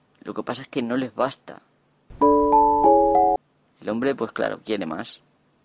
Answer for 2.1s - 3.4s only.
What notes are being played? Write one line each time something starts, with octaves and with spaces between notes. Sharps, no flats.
D4 A4 D5 B5
A5
E4 G#4 C#5 G#5
F#5